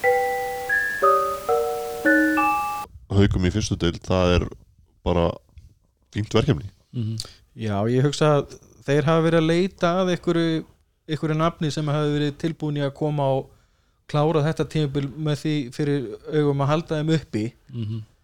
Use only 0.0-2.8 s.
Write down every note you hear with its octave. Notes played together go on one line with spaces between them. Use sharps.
B4 G5 B6
G#6 A6
G4 C#5 D5 D#6 E6
A#4 D5 F#5 E6
D#4 C#5 F#6 A6
G#5 D6 E7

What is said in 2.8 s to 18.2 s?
haugum í fyrstu deil, það er bara fínt verkefni Mhm. Já, ég hugsa að þeir hafa verið að leita að einhverju, einhverju nafni sem hafa verið tilbúin í að koma og klára þetta tímabil með því fyrir augum að halda þeim uppi Mhm.